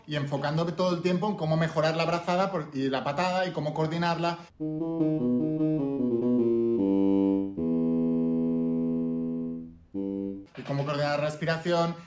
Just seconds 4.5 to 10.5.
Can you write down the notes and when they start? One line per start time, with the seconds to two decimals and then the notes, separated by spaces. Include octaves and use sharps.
4.60 D#3
4.80 E3
5.00 D#3
5.20 B2
5.40 D#3
5.59 D#3
5.79 C#3
5.99 B2
6.10 A#2
6.21 B2
6.38 A#2
6.78 G2
7.57 E2
9.95 G2